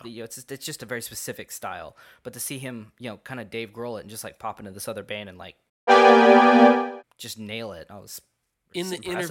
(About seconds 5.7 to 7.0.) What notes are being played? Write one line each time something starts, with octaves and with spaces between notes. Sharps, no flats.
A#3 B3 G4 D5 G5 G#5